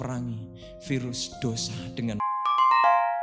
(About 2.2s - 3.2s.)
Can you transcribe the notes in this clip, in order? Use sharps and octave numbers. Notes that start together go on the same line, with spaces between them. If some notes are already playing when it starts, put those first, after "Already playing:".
Already playing: G#5 C6
D6
C6
A#5
F5 G#5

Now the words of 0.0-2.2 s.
perangi virus dosa dengan